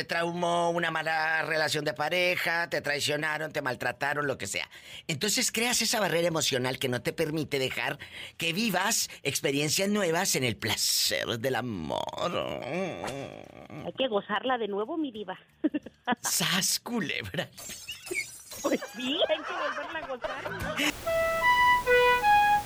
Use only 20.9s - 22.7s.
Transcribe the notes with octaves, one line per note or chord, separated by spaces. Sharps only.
E5
B5
B4
G#5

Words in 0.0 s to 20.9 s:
traumó, una mala relación de pareja, te traicionaron, te maltrataron, lo que sea. Entonces creas esa barrera emocional que no te permite dejar que vivas experiencias nuevas en el placer del amor. Hay que gozarla de nuevo, mi diva. ¡Sas, culebra! Pues sí, hay que volverla a gozar.